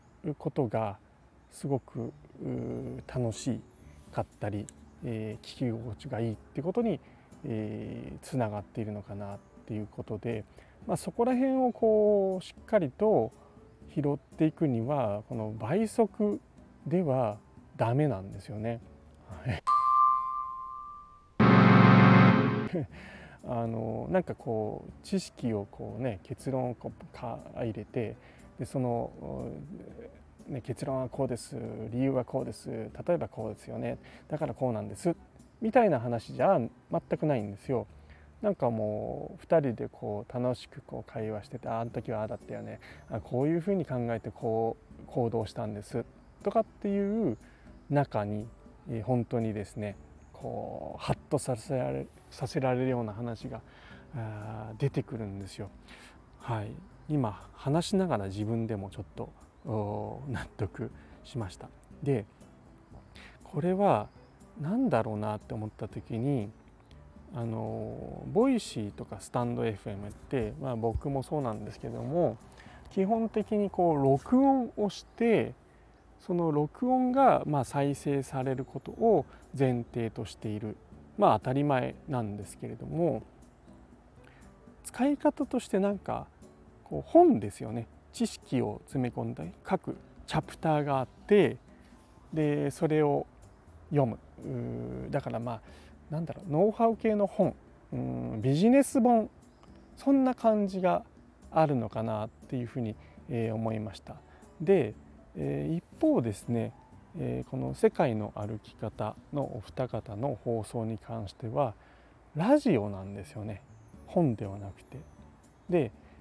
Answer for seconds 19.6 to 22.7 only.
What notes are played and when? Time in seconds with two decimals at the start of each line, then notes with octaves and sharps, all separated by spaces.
19.67 C6 D6
21.40 A#2 C#3 F#3 G#3 A3 C4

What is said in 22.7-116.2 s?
あのなんかこう知識をこうね結論をこうか入れてでその、ね、結論はこうです理由はこうです例えばこうですよねだからこうなんですみたいな話じゃ全くないんですよ。なんかもう2人でこう楽しくこう会話しててあの時はああだったよね あこういうふうに考えてこう行動したんですとかっていう中に本当にですねこうハッとさせられさせられるような話が出てくるんですよ。はい、今話しながら自分でもちょっと納得しました。でこれはなんだろうなって思った時に あの Voicy とかスタンド FM って、まあ、僕もそうなんですけども 基本的にこう録音をしてその録音がま再生されることを前提としているまあ当たり前なんですけれども使い方としてなんかこう本ですよね。知識を詰め込んだ各チャプターがあってでそれを読む。だからまあなんだろうノウハウ系の本うんビジネス本そんな感じがあるのかなっていうふうに、えー、思いました。で、えー、一方ですね、えー、この「世界の歩き方」のお二方の放送に関してはラジオなんですよね本ではなくて。で、